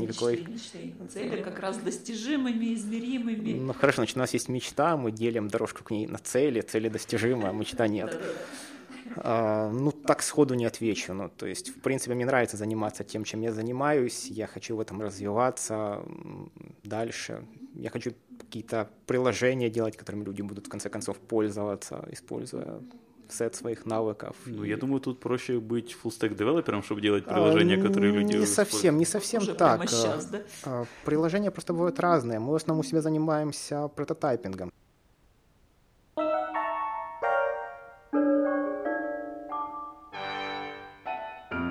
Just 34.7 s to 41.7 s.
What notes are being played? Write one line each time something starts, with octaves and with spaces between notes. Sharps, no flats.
D#4 E5 E6
F#5
E5 A5 A#5 C#6
A#4 C#5 D5 F5 G5 A#5
D4 E4 A4 B4 C#5 D5
C5 D5 G5 C#6
G#4
D#4 A#4 D5 F5
F#5 A5 D6
G2 D3 A4 G5
E5 F#5 A5 D#7
F2 F6 D7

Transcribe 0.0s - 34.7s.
никакой... Мечты, мечты. Цели как раз достижимыми, измеримыми. Ну, хорошо, значит, у нас есть мечта, мы делим дорожку к ней на цели, цели достижимы, а мечта нет. А, ну, так сходу не отвечу. Ну, то есть, в принципе, мне нравится заниматься тем, чем я занимаюсь. Я хочу в этом развиваться дальше. Я хочу какие-то приложения делать, которыми люди будут, в конце концов, пользоваться, используя сет своих навыков. Ну, И- я думаю, тут проще быть full-stack девелопером, чтобы делать приложения, А, которые люди Не совсем, не совсем Уже так. прямо сейчас, да? А, Приложения просто бывают разные. Мы в основном у себя занимаемся прототайпингом,